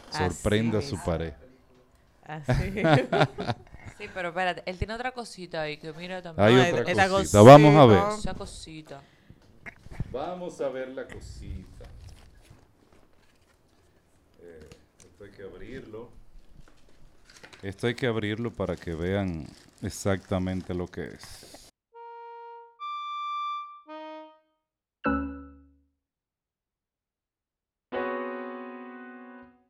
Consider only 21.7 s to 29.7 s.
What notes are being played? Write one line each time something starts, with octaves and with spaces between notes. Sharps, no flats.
A#4
D6
D#4
D2 C#4 B4 E6 F#6 E7
B3 C4 F#4 G#4 B4 C#5